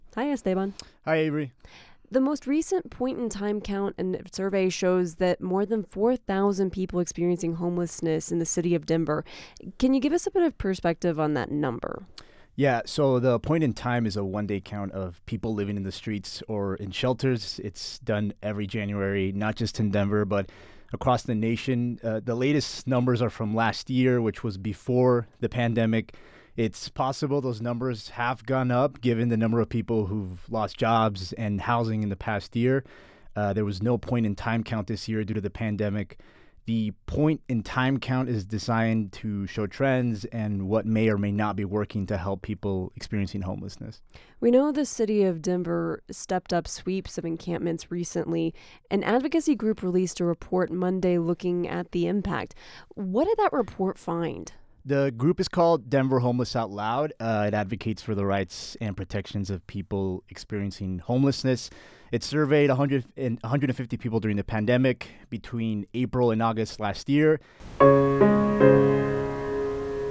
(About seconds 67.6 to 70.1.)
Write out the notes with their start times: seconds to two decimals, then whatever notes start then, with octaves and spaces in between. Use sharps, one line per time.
67.80 C#3 C#5
68.21 G#3
68.60 C#3 C5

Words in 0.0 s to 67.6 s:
Hi, Esteban. Hi, Avery. The most recent point in time count and survey shows that more than 4,000 people experiencing homelessness in the city of Denver. Can you give us a bit of perspective on that number? Yeah, so the point in time is a one day count of people living in the streets or in shelters. It's done every January, not just in Denver, but across the nation. Uh, the latest numbers are from last year, which was before the pandemic. It's possible those numbers have gone up given the number of people who've lost jobs and housing in the past year. Uh, there was no point in time count this year due to the pandemic. The point in time count is designed to show trends and what may or may not be working to help people experiencing homelessness. We know the city of Denver stepped up sweeps of encampments recently. An advocacy group released a report Monday looking at the impact. What did that report find? The group is called Denver Homeless Out Loud. Uh, it advocates for the rights and protections of people experiencing homelessness. It surveyed 100 and 150 people during the pandemic between April and August last year.